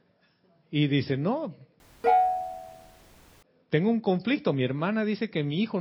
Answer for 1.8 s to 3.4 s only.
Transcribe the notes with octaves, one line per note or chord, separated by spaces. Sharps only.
A#4 E5 F#5 G#5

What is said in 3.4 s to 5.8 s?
tengo un conflicto, mi hermana dice que mi hijo